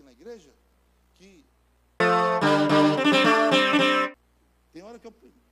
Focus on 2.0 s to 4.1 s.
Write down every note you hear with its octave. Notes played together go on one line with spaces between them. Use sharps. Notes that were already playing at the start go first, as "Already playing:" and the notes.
Already playing: F3 A3
D3 G3
D3 G3
C4
D4
G3 C4
A3 D4
G3 C4
D4
G3 C4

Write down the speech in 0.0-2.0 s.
na igreja que